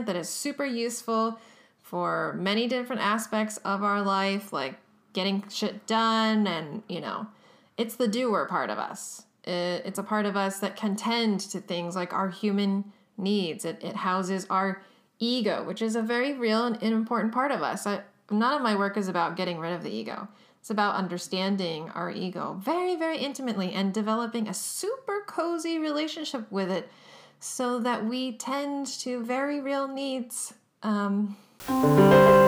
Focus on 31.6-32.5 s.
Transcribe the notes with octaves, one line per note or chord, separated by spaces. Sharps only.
C4
D3
G3
C5
C5